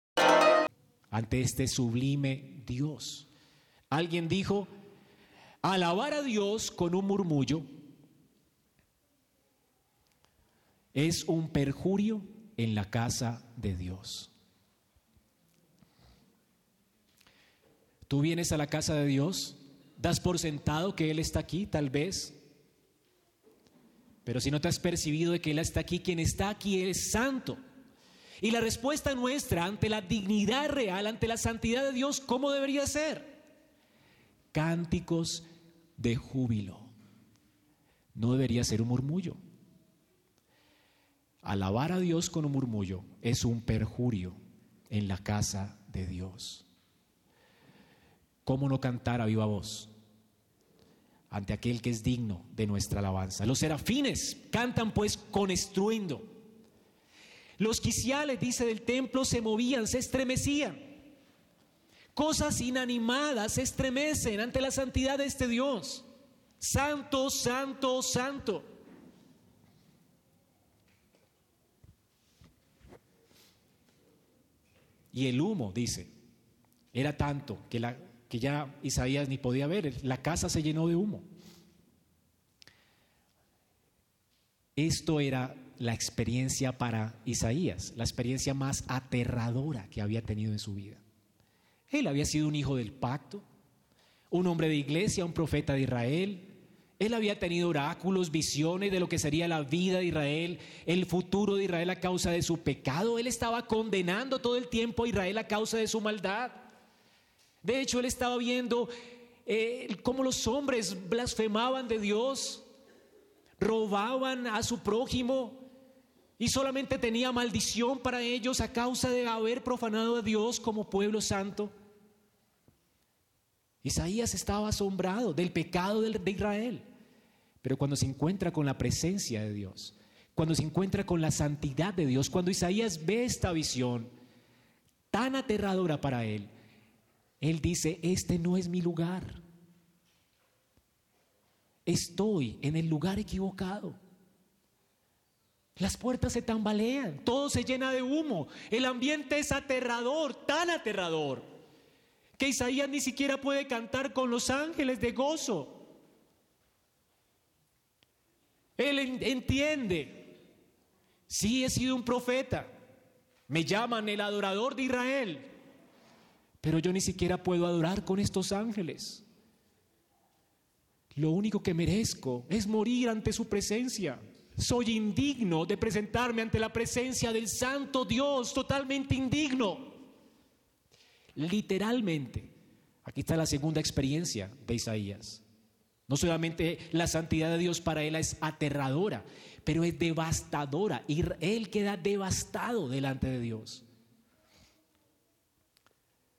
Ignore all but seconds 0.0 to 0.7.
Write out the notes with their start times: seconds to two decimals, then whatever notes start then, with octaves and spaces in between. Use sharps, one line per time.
0.17 F3 A3 C4 D#4
0.28 E5
0.41 D#5